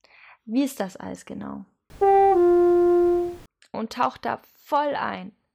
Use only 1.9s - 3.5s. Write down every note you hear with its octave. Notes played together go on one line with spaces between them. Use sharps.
G4
F4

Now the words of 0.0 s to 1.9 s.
Wie ist das alles genau?